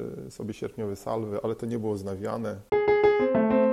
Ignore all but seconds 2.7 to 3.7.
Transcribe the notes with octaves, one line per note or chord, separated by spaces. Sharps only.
G#4
G#4
G#4
C4
A3
C4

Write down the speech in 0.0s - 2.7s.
e, sobie sierpniowe salwy, ale to nie było znawiane.